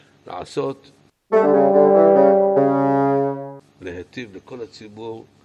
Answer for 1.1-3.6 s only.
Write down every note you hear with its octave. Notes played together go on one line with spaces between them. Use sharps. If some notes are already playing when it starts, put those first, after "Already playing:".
G3 A3
D3
C#3
D3
E3
C#3
C#3